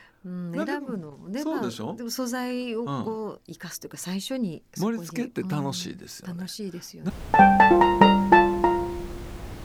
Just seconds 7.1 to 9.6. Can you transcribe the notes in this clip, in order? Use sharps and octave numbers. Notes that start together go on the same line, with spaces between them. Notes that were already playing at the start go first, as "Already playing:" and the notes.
A5
G3 G5
A5
F4
A#5
G3 A#5
F4 A5
F4 A#5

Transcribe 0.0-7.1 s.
うん、選ぶのねそうでしょ、まあ、でも素材をこう生かすというか、最初に盛り付けって楽しいですよね、楽しいですよね。